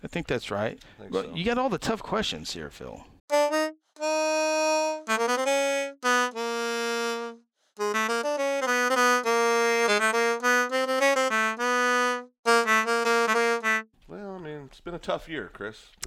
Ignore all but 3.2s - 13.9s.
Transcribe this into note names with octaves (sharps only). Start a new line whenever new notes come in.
D4
D#4
D#4
A3
A#3
B3
C4
C#4
B3
A#3
G#3
A3
A#3
D4
C#4
C4
B3
C4
B3
A#3
G#3
A3
A#3
B3
C4
C4
C#4
C4
A3
B3
A#3
A3
A#3
A#3
A3
A#3
A3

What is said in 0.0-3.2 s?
I think that's right. think But so. you got all the tough questions here, Phil.